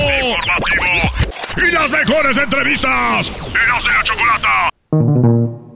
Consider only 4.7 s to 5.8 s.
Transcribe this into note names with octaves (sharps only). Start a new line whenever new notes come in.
D#3
A#2
D3
B2
A#2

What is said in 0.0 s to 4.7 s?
¡Informativo! ¡Y las mejores entrevistas! ¡Eras de la chocolata!